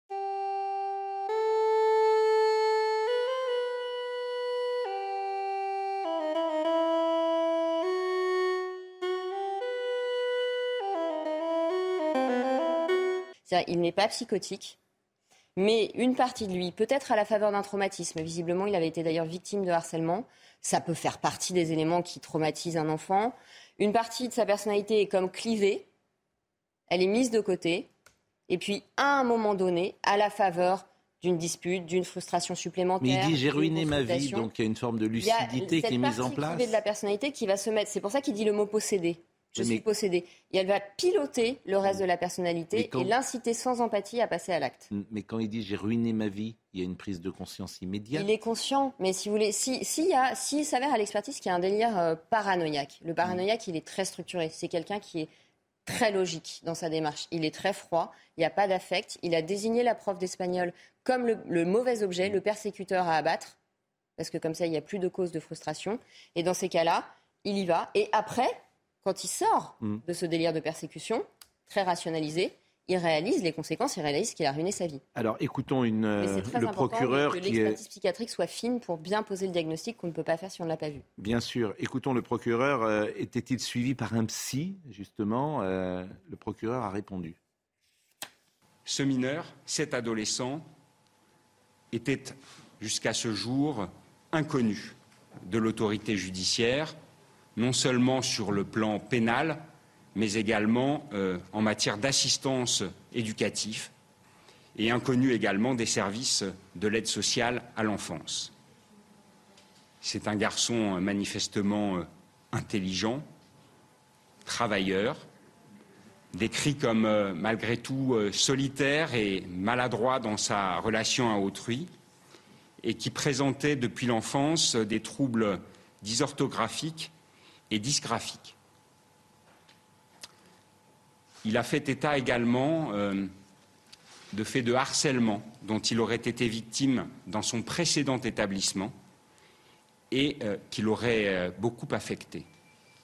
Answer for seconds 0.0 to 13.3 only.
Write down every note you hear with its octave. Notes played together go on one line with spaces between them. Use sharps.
G4
A4
B4
C5
B4
G4
E4
D#4
E4
D#4
E4
F#4
F#4
G4
B4
G4
E4
D#4
D#4
E4
F#4
D#4
C4
B3
C4
E4
F#4